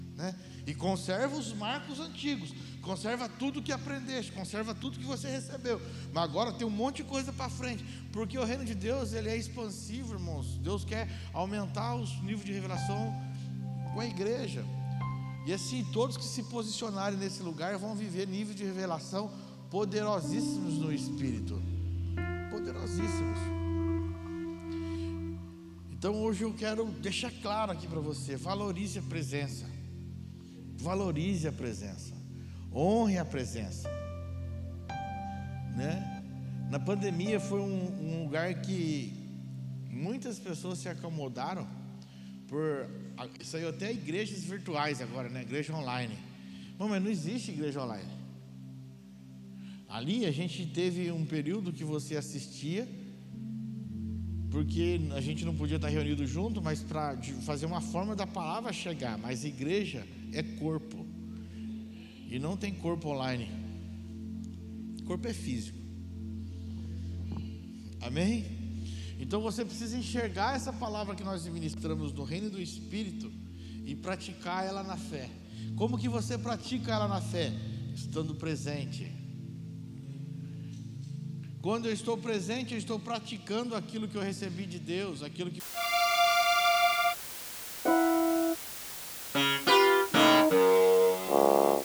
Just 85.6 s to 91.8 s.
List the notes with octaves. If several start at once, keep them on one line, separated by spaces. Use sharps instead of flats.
F5 D6
E4 F5 F#5
C#3
F4 G4 B4
A2 C#3 A#3 D#4
F#2 A#4
C#2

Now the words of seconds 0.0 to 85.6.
Né? E conserva os marcos antigos. Conserva tudo que aprendeste, conserva tudo que você recebeu. Mas agora tem um monte de coisa para frente, porque o reino de Deus ele é expansivo, irmãos. Deus quer aumentar os níveis de revelação com a igreja. E assim, todos que se posicionarem nesse lugar vão viver níveis de revelação poderosíssimos no espírito. Poderosíssimos. Então hoje eu quero deixar claro aqui para você, valorize a presença. Valorize a presença. Honre a presença. Né? Na pandemia foi um, um lugar que muitas pessoas se acomodaram por saiu até igrejas virtuais agora, né? Igreja online. Não, mas não existe igreja online. Ali a gente teve um período que você assistia, porque a gente não podia estar reunido junto, mas para fazer uma forma da palavra chegar. Mas igreja é corpo. E não tem corpo online. Corpo é físico. Amém? Então você precisa enxergar essa palavra que nós ministramos no reino do Espírito e praticar ela na fé. Como que você pratica ela na fé? Estando presente. Quando eu estou presente, eu estou praticando aquilo que eu recebi de Deus, aquilo que